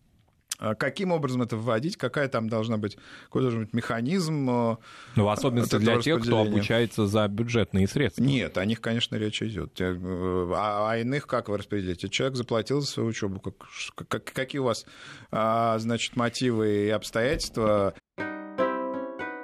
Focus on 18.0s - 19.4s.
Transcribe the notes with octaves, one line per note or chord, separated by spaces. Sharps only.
G3 D#4 F#5
C4 E4 G4
C#4
D#4 B4 F#5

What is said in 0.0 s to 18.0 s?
каким образом это вводить, какая там должна быть, какой должен быть механизм. Э, ну, в особенности для тех, кто обучается за бюджетные средства. Нет, о них, конечно, речь идет. Э, а, а иных как вы распределите? Человек заплатил за свою учебу. Как, как, какие у вас, а, значит, мотивы и обстоятельства?